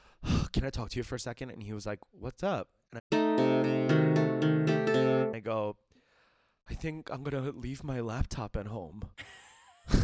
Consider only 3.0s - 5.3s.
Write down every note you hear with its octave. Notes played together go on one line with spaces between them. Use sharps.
A3 D#4
C3
C3
D#3 F#4
A3
D#3
A3 G4
A4
C3